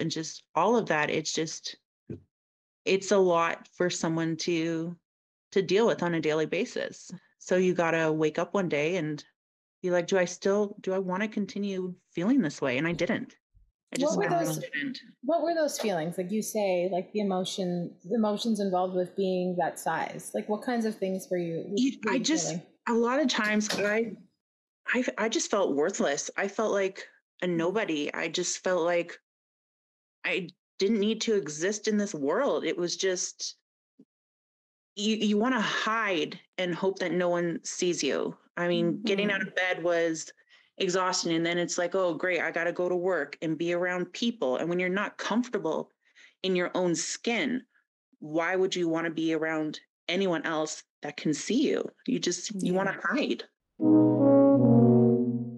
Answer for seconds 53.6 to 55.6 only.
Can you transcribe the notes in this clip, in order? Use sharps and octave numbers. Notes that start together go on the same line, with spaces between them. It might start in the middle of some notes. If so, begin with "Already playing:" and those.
B2 G#3 B3 D#4
C#4
B2 A#3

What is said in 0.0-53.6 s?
and just all of that it's just it's a lot for someone to to deal with on a daily basis. So you got to wake up one day and be like, do I still, do I want to continue feeling this way? And I didn't. I just what were those, didn't. What were those feelings? Like you say, like the emotion, the emotions involved with being that size. Like what kinds of things were you? Were you I just, feeling? a lot of times I, I, I just felt worthless. I felt like a nobody. I just felt like I didn't need to exist in this world. It was just, you, you want to hide and hope that no one sees you. I mean, mm-hmm. getting out of bed was exhausting. And then it's like, oh, great, I got to go to work and be around people. And when you're not comfortable in your own skin, why would you want to be around anyone else that can see you? You just, yeah. you want to hide